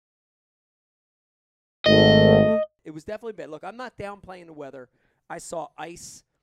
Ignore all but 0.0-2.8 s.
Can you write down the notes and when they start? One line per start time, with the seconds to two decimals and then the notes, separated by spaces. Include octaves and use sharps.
1.86 G#1 A3 D#5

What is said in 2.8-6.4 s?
It was definitely bad. Look, I'm not downplaying the weather. I saw Ice.